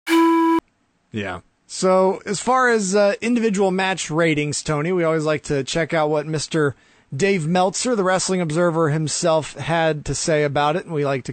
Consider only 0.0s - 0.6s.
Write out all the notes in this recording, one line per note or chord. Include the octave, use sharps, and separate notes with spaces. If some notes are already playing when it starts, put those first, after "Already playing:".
E4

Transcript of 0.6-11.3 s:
Yeah. So as far as uh, individual match ratings, Tony, we always like to check out what Mister Dave Meltzer, the Wrestling Observer himself, had to say about it, and we like to